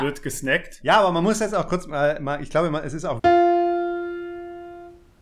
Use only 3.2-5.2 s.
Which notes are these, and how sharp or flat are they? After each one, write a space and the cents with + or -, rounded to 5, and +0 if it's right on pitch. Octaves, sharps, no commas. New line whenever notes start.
F4 -10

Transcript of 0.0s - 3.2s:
wird gesnackt. Ja, aber man muss jetzt auch kurz mal, mal ich glaube, mal, es ist auch